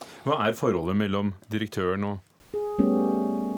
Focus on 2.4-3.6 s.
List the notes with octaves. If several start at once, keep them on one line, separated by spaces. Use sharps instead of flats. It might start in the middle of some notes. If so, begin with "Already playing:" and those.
G#4
G3 A3 B3 C#4 G4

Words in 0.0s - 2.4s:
Hva er forholdet mellom direktøren og,